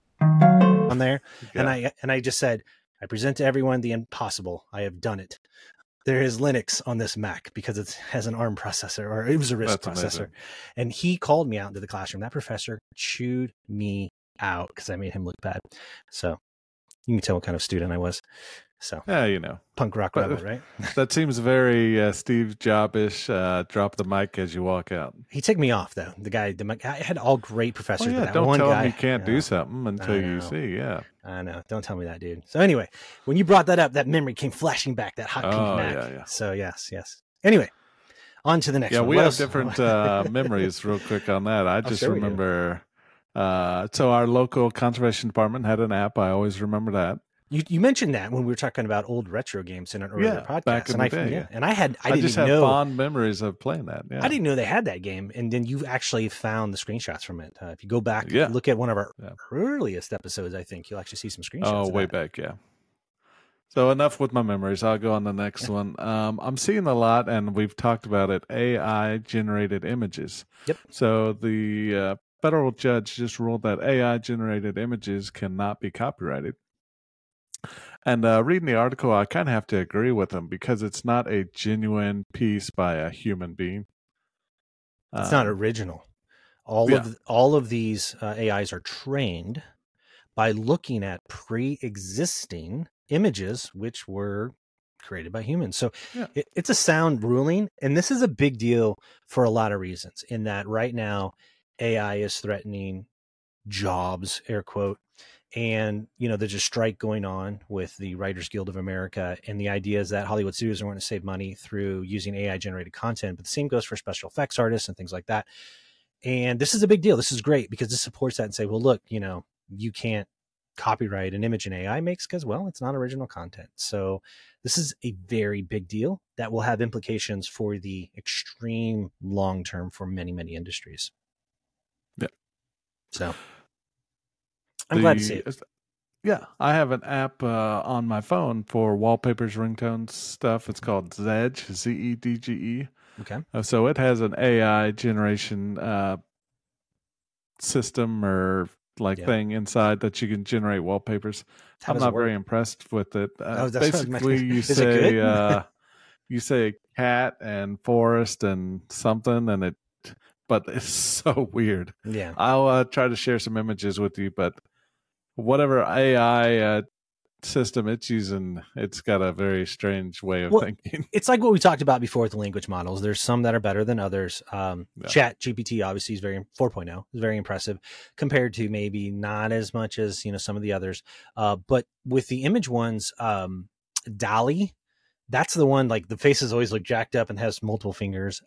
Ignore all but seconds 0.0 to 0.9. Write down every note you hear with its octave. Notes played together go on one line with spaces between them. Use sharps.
D#3
F#3 F5
A3 C5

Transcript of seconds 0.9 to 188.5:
on there and. I and I just said, I present to everyone the impossible. I have done it. There is Linux on this Mac because it has an ARM processor, or it was a RISC That's processor. amazing. And he called me out into the classroom. That professor chewed me out because I made him look bad. So you can tell what kind of student I was. So yeah, you know, punk rock But- rebel, right? that seems very uh, Steve Jobish. Uh, drop the mic as you walk out. He took me off though. The guy, the I had all great professors. Well, yeah, that don't tell guy, him you can't yeah. do something until you see. Yeah. I know. Don't tell me that, dude. So anyway, when you brought that up, that memory came flashing back. That hot pink Oh, Mac. yeah, yeah. So yes, yes. Anyway, on to the next yeah, one. we What have else? different uh, memories. Real quick on that, I just sure remember. Uh, so our local conservation department had an app. I always remember that. You, you mentioned that when we were talking about old retro games in an earlier Yeah, podcast, back in and the I day, yeah, and I had I, I, didn't just have know fond memories of playing that. Yeah. I didn't know they had that game, and then you actually found the screenshots from it. Uh, if you go back, Yeah. look at one of our earliest episodes, I think you'll actually see some screenshots. Oh, way that. back, yeah. So enough with my memories. I'll go on the next one. Um, I'm seeing a lot, and we've talked about it. AI generated images. Yep. So the uh, federal judge just ruled that AI generated images cannot be copyrighted. And uh, reading the article, I kind of have to agree with him because it's not a genuine piece by a human being. It's not Um, original. All yeah. of all of these uh, AIs are trained by looking at pre-existing images which were created by humans. So Yeah. it, it's a sound ruling, and this is a big deal for a lot of reasons. In that, right now, AI is threatening jobs, air quote, and you know there's a strike going on with the Writers Guild of America, and the idea is that Hollywood studios are going to save money through using AI generated content, but the same goes for special effects artists and things like that. And this is a big deal. This is great because this supports that and say, well, look, you know, you can't copyright an image an AI makes because, well, it's not original content. So this is a very big deal that will have implications for the extreme long term for many, many industries. So I'm glad to see it. Yeah, I have an app uh, on my phone for wallpapers, ringtones stuff. It's called Zedge, Z E D G E. Okay. Uh, so it has an AI generation uh, system or like Yeah. thing inside that you can generate wallpapers. How I'm not very impressed with it. Uh, Oh, basically, you say uh, you say cat and forest and something, and it, but it's so weird. Yeah. I'll uh, try to share some images with you, but whatever AI uh, system it's using, it's got a very strange way of Well, thinking. it's like what we talked about before with the language models. There's some that are better than others. Um, Yeah. Chat GPT obviously is very 4.0 is very impressive compared to maybe not as much as you know some of the others. Uh, but with the image ones, um, DALL-E, that's the one like the faces always look jacked up and has multiple fingers.